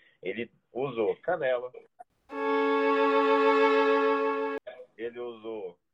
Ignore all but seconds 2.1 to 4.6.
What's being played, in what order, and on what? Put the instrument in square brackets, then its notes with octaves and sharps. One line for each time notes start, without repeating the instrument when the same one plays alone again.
[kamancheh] C#4 A4